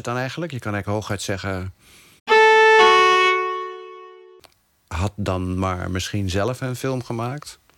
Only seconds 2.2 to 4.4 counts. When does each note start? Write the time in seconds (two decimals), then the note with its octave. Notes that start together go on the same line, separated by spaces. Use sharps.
2.28 A4
2.79 F#4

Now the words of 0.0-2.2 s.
dan eigenlijk. Je kan eigenlijk hooguit zeggen...